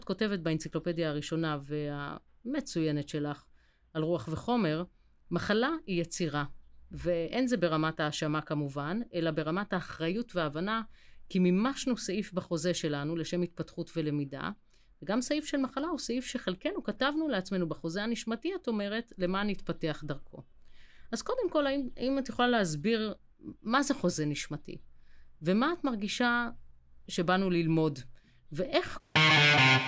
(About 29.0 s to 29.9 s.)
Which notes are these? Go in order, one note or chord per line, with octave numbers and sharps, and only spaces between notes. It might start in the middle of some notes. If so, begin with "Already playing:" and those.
D#3
D#3
D3
C3